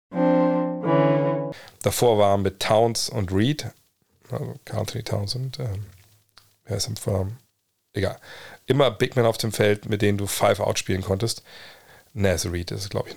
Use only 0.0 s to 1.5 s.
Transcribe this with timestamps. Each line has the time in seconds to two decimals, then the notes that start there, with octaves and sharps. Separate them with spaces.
0.12 F3 C4 D4
0.82 D3 E3 C#4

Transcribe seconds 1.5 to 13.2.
Davor waren mit Towns und Reed, also Anthony Towns und ähm, wer ist im Vornamen? Egal. Immer Big Men auf dem Feld, mit denen du Five Out spielen konntest. Naz Reed ist es, glaube ich.